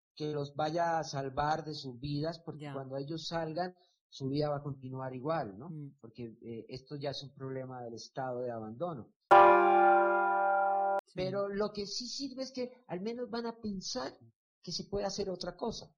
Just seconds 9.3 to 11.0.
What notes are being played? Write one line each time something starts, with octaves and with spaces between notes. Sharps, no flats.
G3 F4 G#5 D6